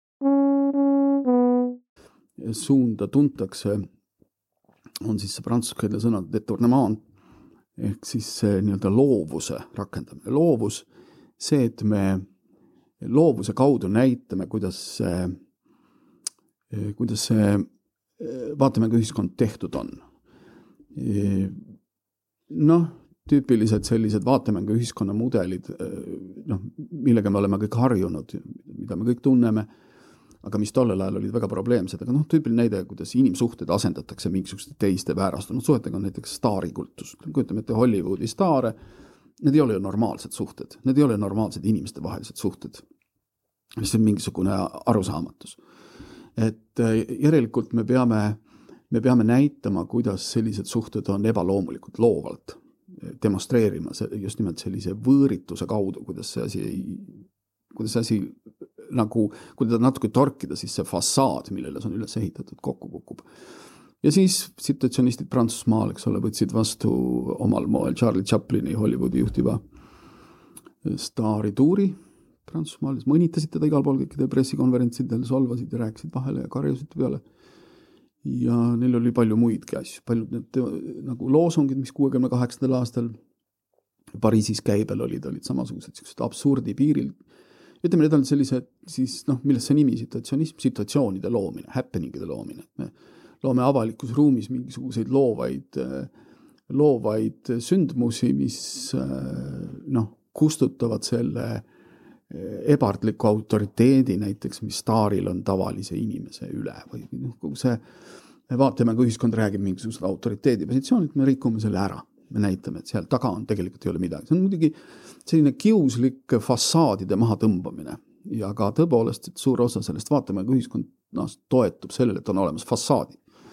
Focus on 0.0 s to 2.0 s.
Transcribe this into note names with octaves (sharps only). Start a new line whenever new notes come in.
C#4
C#4
B3